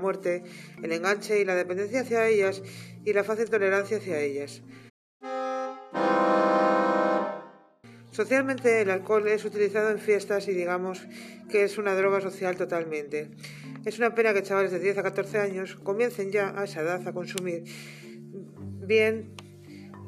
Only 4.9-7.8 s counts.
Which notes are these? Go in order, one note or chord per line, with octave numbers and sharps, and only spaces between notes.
C4 G#4
E3 G3 G#3 C4 D#4 F4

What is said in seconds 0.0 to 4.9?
muerte, el enganche y la dependencia hacia ellas y la fácil tolerancia hacia ellas.